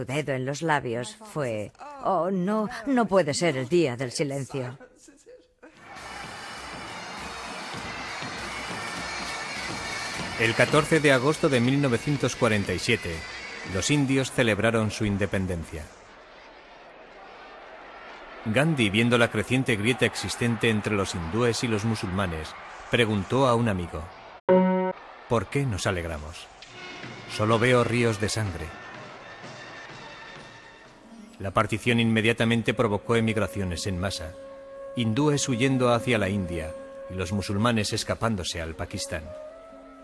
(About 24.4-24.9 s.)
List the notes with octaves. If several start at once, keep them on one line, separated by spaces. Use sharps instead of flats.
F#3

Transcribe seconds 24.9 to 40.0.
¿por qué nos alegramos? Solo veo ríos de sangre. La partición inmediatamente provocó emigraciones en masa, hindúes huyendo hacia la India y los musulmanes escapándose al Pakistán.